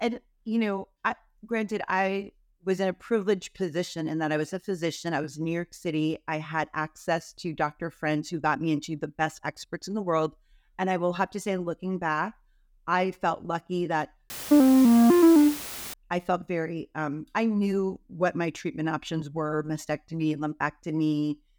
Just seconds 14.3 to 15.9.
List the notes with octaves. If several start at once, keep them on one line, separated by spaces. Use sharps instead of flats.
D4
C4
A#3
F4
E4
D4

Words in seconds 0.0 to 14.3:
And, you know, I, granted, I was in a privileged position in that I was a physician. I was in New York City. I had access to doctor friends who got me into the best experts in the world. And I will have to say, looking back, I felt lucky that